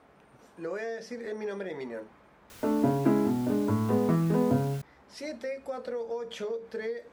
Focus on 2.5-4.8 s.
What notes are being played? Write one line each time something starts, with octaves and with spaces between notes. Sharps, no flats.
A3 D4
C#3
G#3 C#4 E4
B2
G#3 D4
A2
G#3 B3
E3
G#3 B3
C#3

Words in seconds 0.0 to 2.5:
Lo voy a decir en mi nombre de Minion.